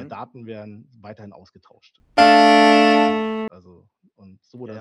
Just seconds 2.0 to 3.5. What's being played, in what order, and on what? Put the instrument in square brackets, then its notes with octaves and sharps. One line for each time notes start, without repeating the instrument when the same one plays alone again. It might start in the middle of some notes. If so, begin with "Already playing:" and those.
[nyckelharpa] A3 [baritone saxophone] D4 [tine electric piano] F5